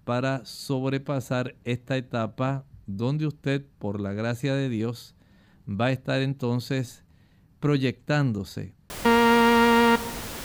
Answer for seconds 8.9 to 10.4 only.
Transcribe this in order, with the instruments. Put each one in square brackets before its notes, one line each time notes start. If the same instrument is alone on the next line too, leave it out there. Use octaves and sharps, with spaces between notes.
[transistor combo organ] A#3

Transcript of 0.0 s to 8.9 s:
para sobrepasar esta etapa donde usted, por la gracia de Dios, va a estar entonces proyectándose